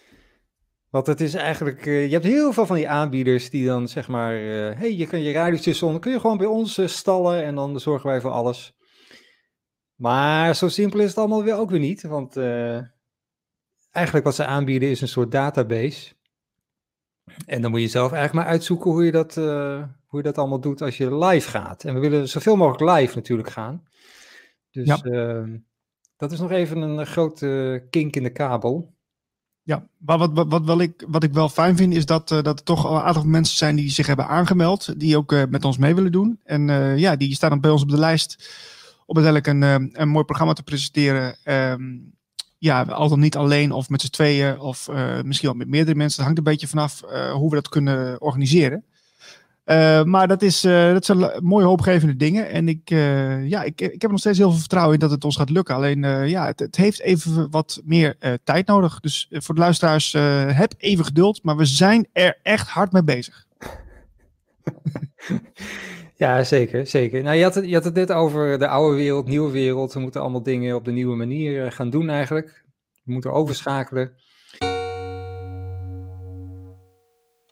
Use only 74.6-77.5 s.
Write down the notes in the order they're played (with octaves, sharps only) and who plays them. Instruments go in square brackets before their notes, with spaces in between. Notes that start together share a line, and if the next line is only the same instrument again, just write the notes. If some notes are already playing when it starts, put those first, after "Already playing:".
[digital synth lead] F#2 [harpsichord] F#4 A#4